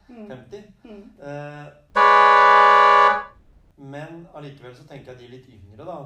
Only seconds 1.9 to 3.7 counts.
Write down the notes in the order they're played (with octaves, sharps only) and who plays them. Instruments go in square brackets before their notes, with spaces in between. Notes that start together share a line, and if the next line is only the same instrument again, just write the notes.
[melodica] G#3 B4 C#5 D5